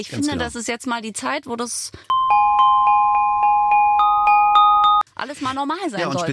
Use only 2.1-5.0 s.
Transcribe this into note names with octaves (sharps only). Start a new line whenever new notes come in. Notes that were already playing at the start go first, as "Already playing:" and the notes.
Already playing: C6
G#5
C6
G#5
G#5
G#5
G#5
D#6
G#5
D#6
D#6